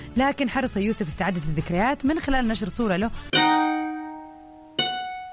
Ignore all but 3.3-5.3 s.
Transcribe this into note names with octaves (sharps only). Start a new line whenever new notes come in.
D#4 F#5 G5
F#5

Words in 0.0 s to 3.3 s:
لكن حرص يوسف استعادة الذكريات من خلال نشر صورة له